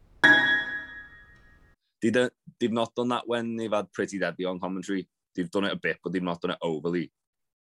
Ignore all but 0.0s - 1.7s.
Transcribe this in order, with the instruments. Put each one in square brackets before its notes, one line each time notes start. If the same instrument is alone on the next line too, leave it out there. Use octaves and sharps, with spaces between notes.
[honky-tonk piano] G#6 A#6